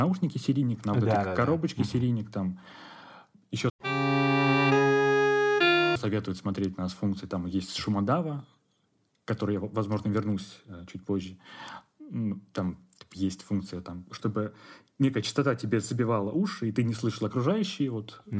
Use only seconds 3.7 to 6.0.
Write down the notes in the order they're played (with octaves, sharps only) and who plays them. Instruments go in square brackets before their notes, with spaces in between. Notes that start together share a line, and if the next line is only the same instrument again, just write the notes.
[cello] C#3 [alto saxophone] G4
[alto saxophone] G#4
[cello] D#3 [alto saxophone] F4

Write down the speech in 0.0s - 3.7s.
наушнике серийник, на вот да, этой да, коробочке да. серийник, там еще